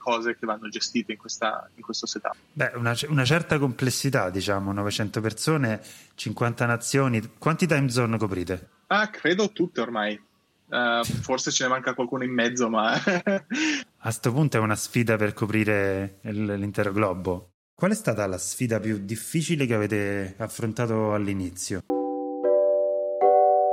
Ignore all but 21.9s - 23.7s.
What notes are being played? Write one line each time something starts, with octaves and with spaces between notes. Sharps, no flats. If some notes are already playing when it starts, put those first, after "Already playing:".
Already playing: D4 F#4 B4 G5
F#4 B4 D5
G4 B4 D5 F#5